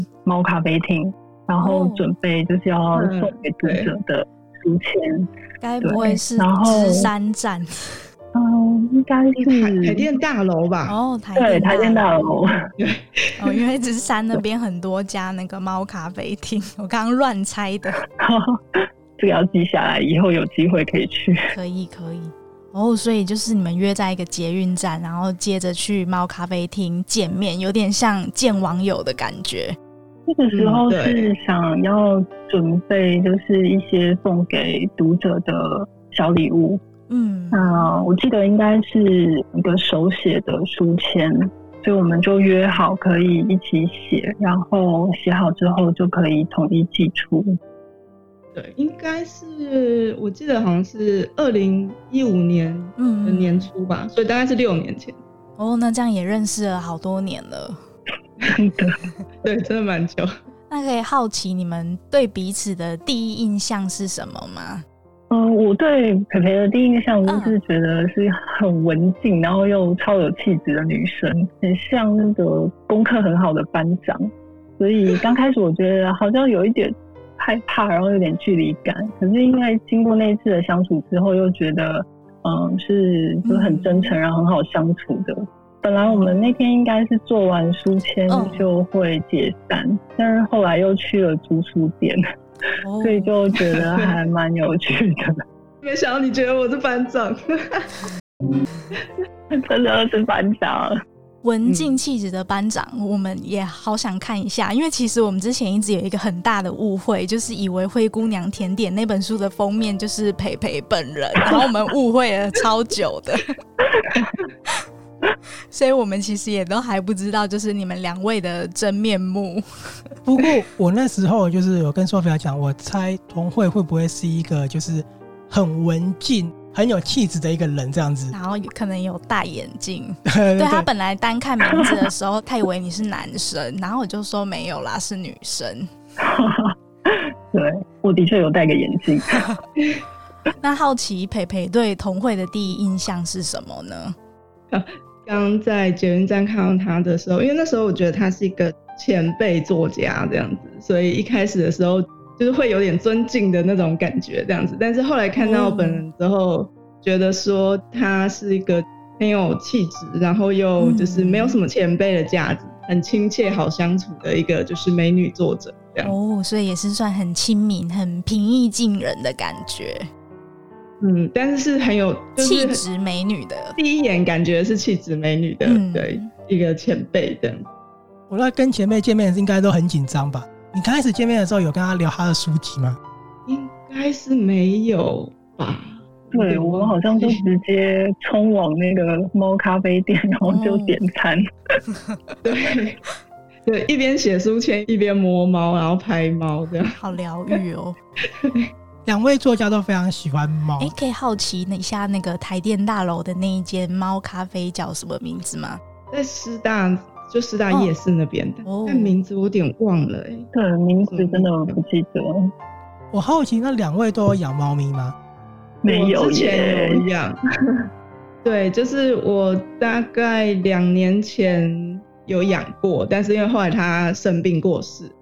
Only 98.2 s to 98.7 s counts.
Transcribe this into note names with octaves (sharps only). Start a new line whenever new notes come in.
C#3 F#3 C4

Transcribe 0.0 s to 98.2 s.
猫咖啡厅，然后准备就是要送给读者的书签，该、嗯、不会是芝山站？嗯，应该是台台电大楼吧？哦，台对台电大楼。对，哦，因为芝山那边很多家那个猫咖啡厅，我刚刚乱猜的。这个要记下来，以后有机会可以去。可以，可以。哦，所以就是你们约在一个捷运站，然后接着去猫咖啡厅见面，有点像见网友的感觉。那个时候是想要准备，就是一些送给读者的小礼物。嗯，那我记得应该是一个手写的书签，所以我们就约好可以一起写，然后写好之后就可以统一寄出。对，应该是我记得好像是二零一五年的年初吧，嗯、所以大概是六年前。哦，那这样也认识了好多年了。对，真的蛮久。那可以好奇你们对彼此的第一印象是什么吗？嗯，我对培培的第一印象就是觉得是很文静，然后又超有气质的女生，很像那个功课很好的班长。所以刚开始我觉得好像有一点害怕，然后有点距离感。可是因为经过那一次的相处之后，又觉得嗯是就是很真诚，然后很好相处的。本来我们那天应该是做完书签就会解散，但是后来又去了租书店。所以就觉得还蛮有趣的。没想到你觉得我是班长，